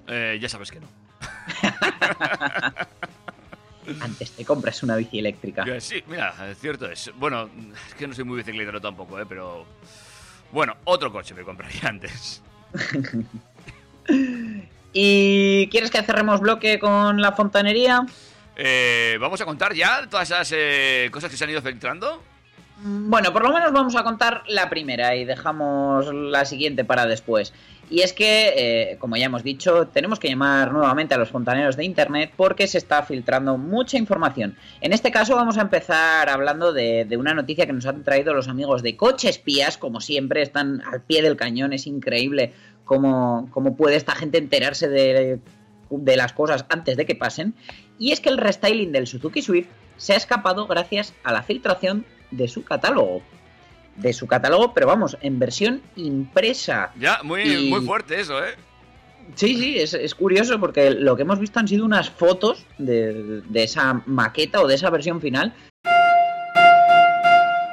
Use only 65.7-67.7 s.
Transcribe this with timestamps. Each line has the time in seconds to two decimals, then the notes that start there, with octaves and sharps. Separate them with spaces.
65.86 F5
66.56 F5
66.89 F5
67.24 F5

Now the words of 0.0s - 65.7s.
Eh, ya sabes que no. Antes te compras una bici eléctrica. Eh, Sí, mira, es cierto es. Bueno, es que no soy muy bicicletero tampoco, ¿eh? Pero... Bueno, otro coche me compraría antes. ¿Y quieres que cerremos bloque con la fontanería? Eh, Vamos a contar ya todas esas eh, cosas que se han ido filtrando. Bueno, por lo menos vamos a contar la primera y dejamos la siguiente para después. Y es que, eh, como ya hemos dicho, tenemos que llamar nuevamente a los fontaneros de Internet porque se está filtrando mucha información. En este caso vamos a empezar hablando de, una noticia que nos han traído los amigos de Coche Espías, como siempre, están al pie del cañón, es increíble cómo, cómo puede esta gente enterarse de, de las cosas antes de que pasen. Y es que el restyling del Suzuki Swift se ha escapado gracias a la filtración de su catálogo. De su catálogo, pero vamos, en versión impresa. Ya, muy, Y- muy fuerte eso, ¿eh? Sí, sí, es, es curioso porque lo que hemos visto han sido unas fotos de, de esa maqueta o de esa versión final